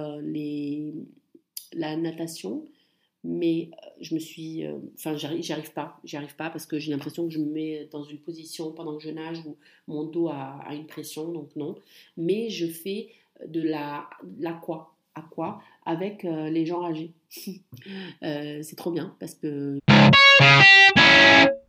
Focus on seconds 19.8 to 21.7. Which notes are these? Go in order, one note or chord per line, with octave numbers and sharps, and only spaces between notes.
C#2 G#2
C#5
C#3
G4
C#4 E4